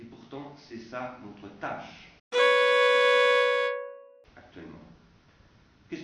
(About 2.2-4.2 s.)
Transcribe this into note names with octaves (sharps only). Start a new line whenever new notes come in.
B4 C#5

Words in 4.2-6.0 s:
actuellement. Qu'est-ce